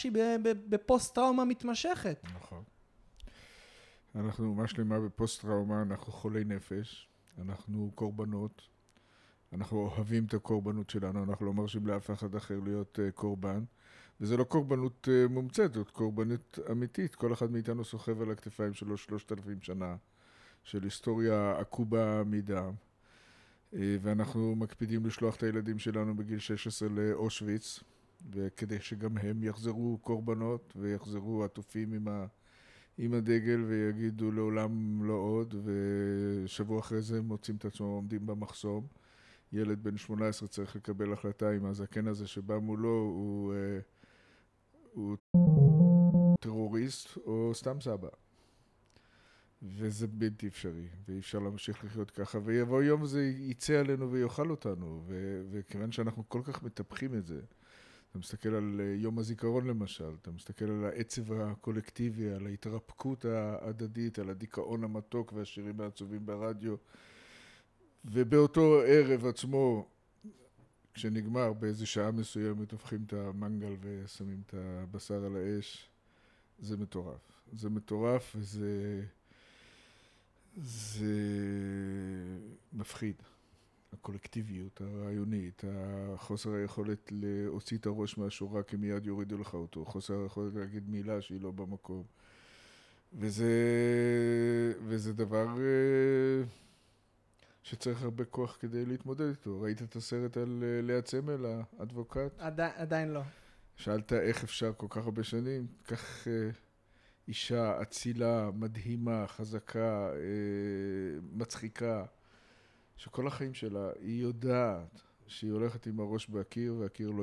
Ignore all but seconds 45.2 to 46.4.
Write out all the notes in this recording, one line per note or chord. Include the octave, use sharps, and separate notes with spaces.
F3
D#3
C#3
D#3
F3
F3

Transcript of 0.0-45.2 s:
שהיא בפוסט טראומה מתמשכת. נכון. אנחנו אומה שלמה בפוסט טראומה, אנחנו חולי נפש, אנחנו קורבנות, אנחנו אוהבים את הקורבנות שלנו, אנחנו לא מרשים לאף אחד אחר להיות uh, קורבן. וזה לא קורבנות uh, מומצאת, זאת קורבנות אמיתית. כל אחד מאיתנו סוחב על הכתפיים שלו שלושת אלפים שנה של היסטוריה עקובה מדם. Uh, ואנחנו מקפידים לשלוח את הילדים שלנו בגיל 16 לאושוויץ, וכדי שגם הם יחזרו קורבנות ויחזרו עטופים עם, ה, עם הדגל ויגידו לעולם לא עוד, ושבוע אחרי זה הם מוצאים את עצמם עומדים במחסום. ילד בן 18 צריך לקבל החלטה אם הזקן הזה שבא מולו הוא, אה, הוא